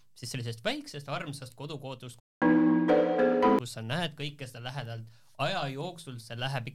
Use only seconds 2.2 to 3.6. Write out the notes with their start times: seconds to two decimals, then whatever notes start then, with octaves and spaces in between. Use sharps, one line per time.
2.42 F3 B3 D#4 E4 B4
2.88 D4 A4 B4 C5 D5 F#5
3.18 B3 G#4 C5
3.42 G#3 C4 E4 A4 F#5 B5